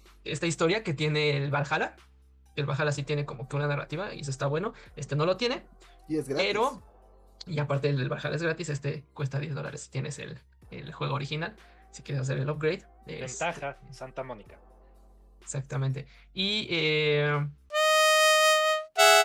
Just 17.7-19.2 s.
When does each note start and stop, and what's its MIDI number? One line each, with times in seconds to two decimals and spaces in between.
17.73 18.80 75
18.98 19.22 68
18.98 19.22 76
18.98 19.22 78